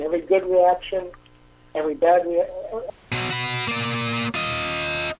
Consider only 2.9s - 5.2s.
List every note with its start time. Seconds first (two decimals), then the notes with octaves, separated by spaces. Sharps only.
3.12 B2 F#3
3.31 F#4 B5
3.68 A#3 D5
4.35 F4 D#5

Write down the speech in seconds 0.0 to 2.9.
Every good reaction, every bad reaction,